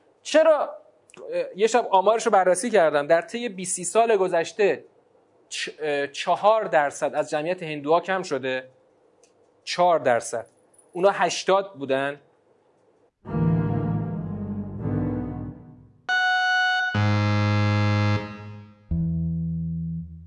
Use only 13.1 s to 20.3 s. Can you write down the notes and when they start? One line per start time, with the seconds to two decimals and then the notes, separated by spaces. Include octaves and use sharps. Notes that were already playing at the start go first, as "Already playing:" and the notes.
13.25 A1 D2 D3 E3 G#3 A#3
14.09 G1 G#3
14.78 B1 G#2 D3 D#3 B3
16.09 F#5
16.95 G#2
18.91 E2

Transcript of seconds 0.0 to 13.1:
چرا یه شب آمارش رو بررسی کردم. در طی 20 سال گذشته چهار درصد از جمعیت هندوها کم شده. چهار درصد. اونا هشتاد بودن.